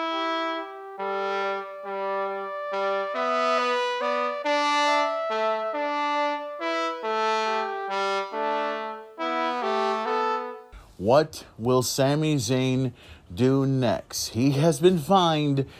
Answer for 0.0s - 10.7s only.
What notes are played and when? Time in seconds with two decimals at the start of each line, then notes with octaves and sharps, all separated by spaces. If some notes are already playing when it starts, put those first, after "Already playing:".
Already playing: E4
0.12 G4
0.57 G4
0.99 G3 A4
1.43 D5
1.85 G3
2.29 D5
2.72 G3
3.15 B3 E5
3.59 B4
4.01 B3 D5
4.45 D4 D5
4.87 E5
5.30 A3
5.74 D4 D5
6.17 D5
6.60 E4 B4
7.03 A3 A4
7.47 G4
7.89 G3
8.33 A3 D4
9.19 B3 E4
9.62 A3 G4
10.06 B3 A4